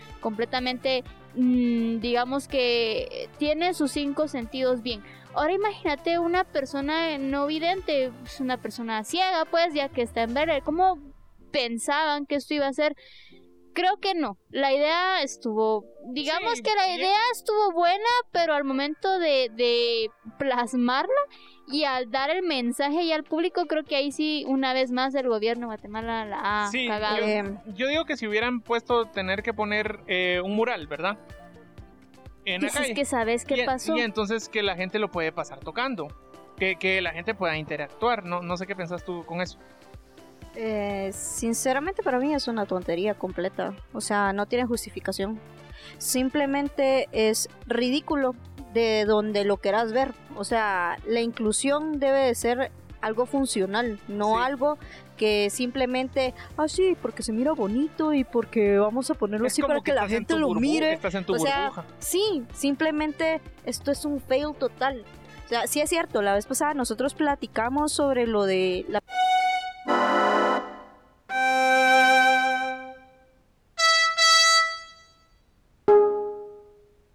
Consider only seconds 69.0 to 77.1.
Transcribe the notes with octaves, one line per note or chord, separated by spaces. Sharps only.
F#5
G#3 B3 C4 D4 F4 B5
C4 G5
E5
E5
G#4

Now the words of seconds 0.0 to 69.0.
completamente, mm, digamos que tiene sus cinco sentidos bien. Ahora imagínate una persona no vidente, pues, una persona ciega, pues, ya que está en verde. ¿Cómo pensaban que esto iba a ser? Creo que no. La idea estuvo, digamos que la idea estuvo buena, pero al momento de, de plasmarla y al dar el mensaje y al público, creo que ahí sí, una vez más, el gobierno de Guatemala la ha cagado. Yo, digo que si hubieran puesto tener que poner eh, un mural, ¿verdad? en la Es que sabes qué pasó. Y entonces que la gente lo puede pasar tocando. Que, que la gente pueda interactuar. No, no sé qué pensás tú con eso. Eh, sinceramente para mí es una tontería completa. O sea, no tiene justificación. Simplemente es ridículo de donde lo quieras ver. O sea, la inclusión debe de ser algo funcional, no algo que simplemente, ah, sí, porque se mira bonito y porque vamos a ponerlo así para que, la gente lo mire. o sea, sí, simplemente esto es un fail total. O sea, sí es cierto, la vez pasada nosotros platicamos sobre lo de la